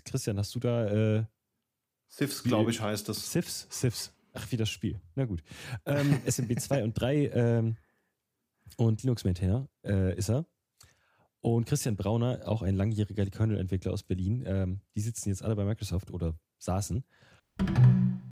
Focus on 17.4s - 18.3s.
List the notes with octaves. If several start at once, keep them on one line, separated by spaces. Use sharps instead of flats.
F#3
E3
B2
F#3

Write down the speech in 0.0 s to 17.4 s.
Christian, hast du da. Äh, CIFS, glaube ich, heißt das. CIFS, CIFS. Ach, wie das Spiel. Na gut. Ähm, SMB 2 und 3 ähm, und Linux-Maintainer äh, ist er. Und Christian Brauner, auch ein langjähriger Kernel-Entwickler aus Berlin, ähm, die sitzen jetzt alle bei Microsoft oder saßen.